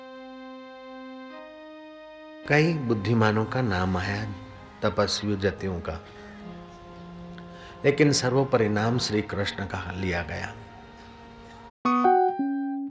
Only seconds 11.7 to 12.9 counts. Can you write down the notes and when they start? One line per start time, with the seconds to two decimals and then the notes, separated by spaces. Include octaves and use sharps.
11.85 B3 C#6 D#6
12.04 F#4 F#5 G5
12.39 C#4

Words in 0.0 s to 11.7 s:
कई बुद्धिमानों का नाम आया तपस्वी जतियों का। लेकिन सर्वोपरिणाम श्री कृष्ण का लिया गया।